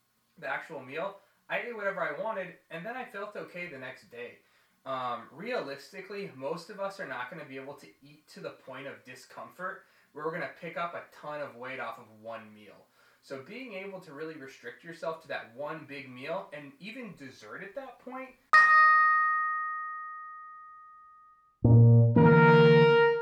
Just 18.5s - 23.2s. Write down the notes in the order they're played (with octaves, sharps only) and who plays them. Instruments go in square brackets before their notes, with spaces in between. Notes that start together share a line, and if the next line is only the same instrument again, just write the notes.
[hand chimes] D#6 A#6
[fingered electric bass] A#2
[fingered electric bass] D3 E3 A#3 [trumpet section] A#4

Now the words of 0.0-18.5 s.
the actual meal, I ate whatever I wanted, and then I felt okay the next day. Um, realistically, most of us are not going to be able to eat to the point of discomfort where we're going to pick up a ton of weight off of one meal. So, being able to really restrict yourself to that one big meal and even dessert at that point,